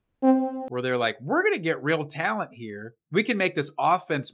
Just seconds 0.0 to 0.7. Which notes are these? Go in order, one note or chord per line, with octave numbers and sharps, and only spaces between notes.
C4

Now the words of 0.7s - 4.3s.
where they're like, we're going to get real talent here, we can make this offense